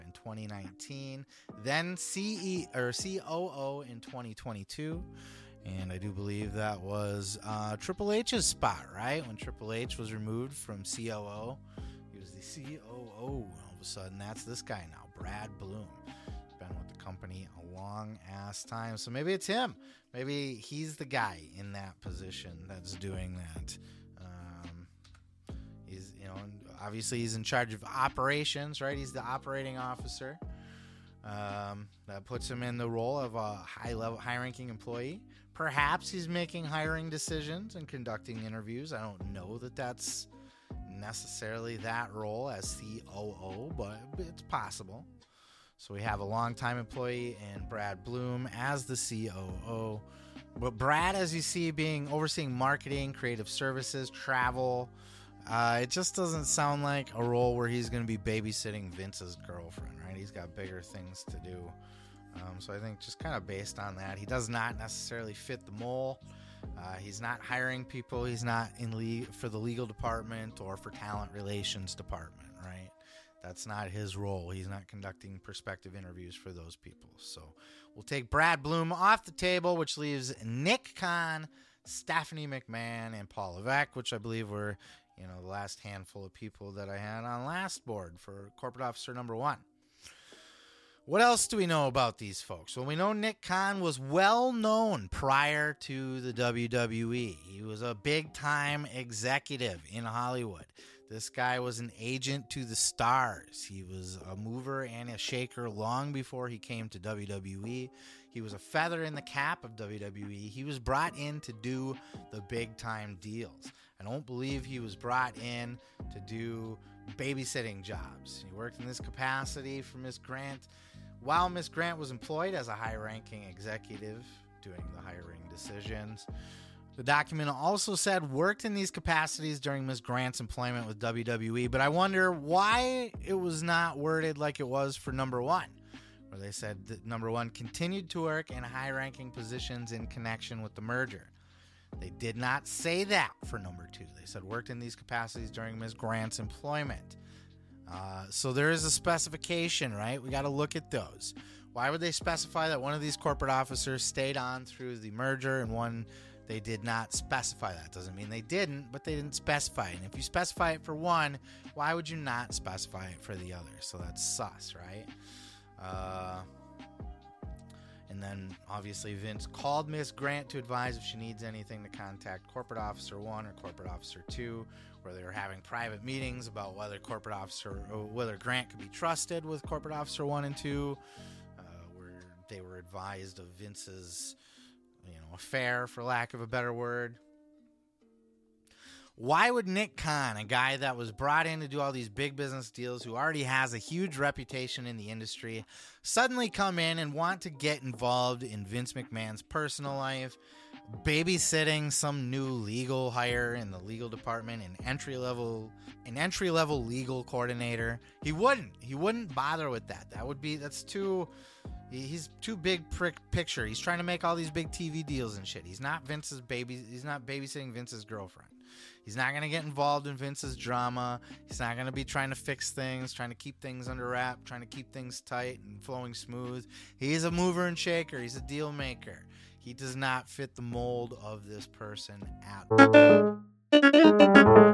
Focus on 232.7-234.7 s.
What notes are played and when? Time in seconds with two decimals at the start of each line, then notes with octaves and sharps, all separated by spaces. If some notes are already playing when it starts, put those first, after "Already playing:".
Already playing: A2 A3
232.78 C#4
232.94 D4
233.09 G#3
233.72 D4
233.83 C#4
233.93 D4
233.99 E4
234.04 G#3 D#4
234.19 G3 D4
234.34 G#3 C#4
234.46 A2 A3
234.56 G#3